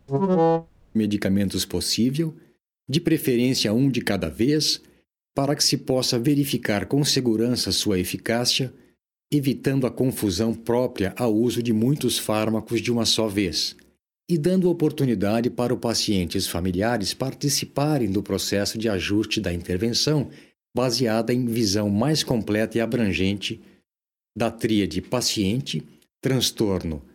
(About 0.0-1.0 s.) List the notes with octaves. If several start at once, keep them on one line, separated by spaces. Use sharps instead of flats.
C#3
G3
F#3
E3